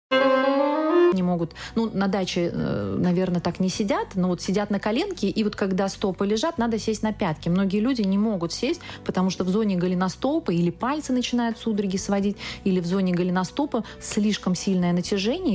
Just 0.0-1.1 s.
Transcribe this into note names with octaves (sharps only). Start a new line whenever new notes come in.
C4
C#4
C4
C#4
D4
D#4
F4